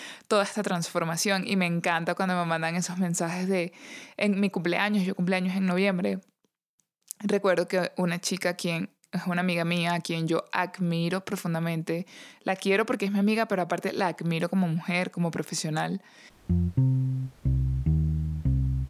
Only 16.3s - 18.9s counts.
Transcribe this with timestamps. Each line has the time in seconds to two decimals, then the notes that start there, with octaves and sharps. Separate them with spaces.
16.49 F2
16.77 C3
17.45 C2
17.86 D#2
18.45 C2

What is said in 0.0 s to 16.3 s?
toda esta transformación y me encanta cuando me mandan esos mensajes de en mi cumpleaños, yo cumpleaños en noviembre. Recuerdo que una chica quien es una amiga mía a quien yo admiro profundamente, la quiero porque es mi amiga, pero aparte la admiro como mujer, como profesional